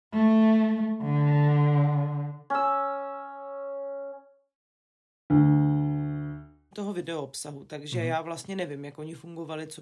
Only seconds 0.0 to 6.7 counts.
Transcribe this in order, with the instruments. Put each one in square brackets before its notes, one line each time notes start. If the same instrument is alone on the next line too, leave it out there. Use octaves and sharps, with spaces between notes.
[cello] A3
D3
[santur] C#4 E6
[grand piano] D2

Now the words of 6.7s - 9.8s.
toho videoobsahu, takže mm. já vlastně nevím, jak oni fungovali, co